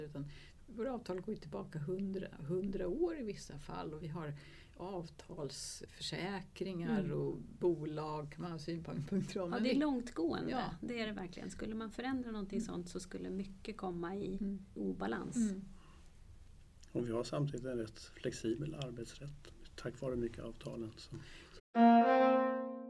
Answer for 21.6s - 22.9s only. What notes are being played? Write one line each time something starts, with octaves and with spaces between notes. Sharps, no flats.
A#3
C4